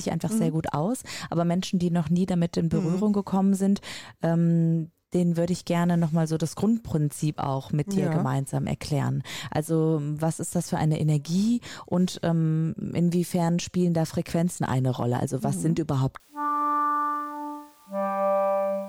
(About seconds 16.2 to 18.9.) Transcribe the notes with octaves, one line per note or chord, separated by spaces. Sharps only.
D4
G3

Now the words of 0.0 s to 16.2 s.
dich einfach sehr mhm. gut aus. Aber Menschen, die noch nie damit in Berührung mhm. gekommen sind, ähm, den würde ich gerne nochmal so das Grundprinzip auch mit dir ja. gemeinsam erklären. Also was ist das für eine Energie und ähm, inwiefern spielen da Frequenzen eine Rolle? Also was mhm. sind überhaupt